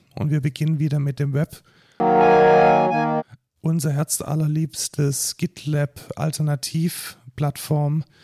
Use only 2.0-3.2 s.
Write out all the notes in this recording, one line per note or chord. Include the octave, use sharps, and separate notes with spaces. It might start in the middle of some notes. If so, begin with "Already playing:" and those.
Already playing: D#3 F#3 A#3
G#5
D#3 A#3 G#5